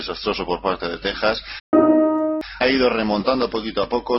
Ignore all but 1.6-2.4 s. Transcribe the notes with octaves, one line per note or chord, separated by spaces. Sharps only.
D#4